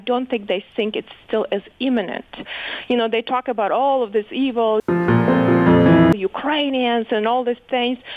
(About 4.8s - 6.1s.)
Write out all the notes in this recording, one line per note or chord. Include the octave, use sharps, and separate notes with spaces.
F3
A#2
C4
F3
F2
E3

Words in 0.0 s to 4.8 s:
don't think they think it's still as imminent. You know, they talk about all of this evil